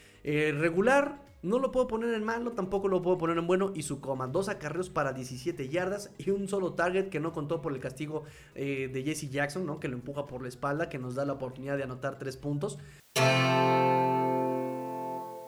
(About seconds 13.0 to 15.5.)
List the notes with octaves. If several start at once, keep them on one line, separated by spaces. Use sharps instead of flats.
C3 F3 A3 A4